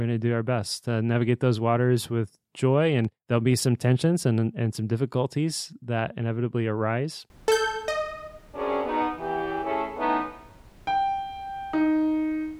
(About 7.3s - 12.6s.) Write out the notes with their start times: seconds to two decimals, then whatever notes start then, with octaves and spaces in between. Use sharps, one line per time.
7.48 A4 G6
7.88 D#5
8.55 F#2 C3 C#4 D4 G#4
8.84 B2 B3 D#4
9.18 E2 E3 G4
9.63 A3 C#4 E4 G#4 A4
9.97 E3 A3 B3 C#4 D#4
10.87 G5
11.73 D#4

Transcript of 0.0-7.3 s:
going to do our best to navigate those waters with joy, and there'll be some tensions and and some difficulties that inevitably arise.